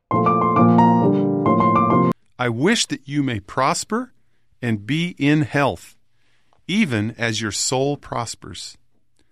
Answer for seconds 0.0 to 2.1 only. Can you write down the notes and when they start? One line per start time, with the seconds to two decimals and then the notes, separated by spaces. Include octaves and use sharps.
0.11 A#2 F3 A3 C6
0.26 D6
0.41 C6
0.56 A#2 F3 A#3 D6
0.78 A#5
1.01 D3 G3 A#3
1.46 A2 F3 A#3 C6
1.60 C6
1.76 D6
1.90 C3 F3 A#3 C6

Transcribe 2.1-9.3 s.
I wish that you may prosper and be in health, even as your soul prospers.